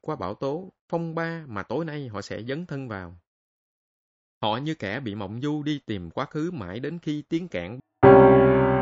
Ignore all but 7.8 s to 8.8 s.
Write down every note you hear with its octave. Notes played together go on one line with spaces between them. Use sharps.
C#2 C3 G3 C#4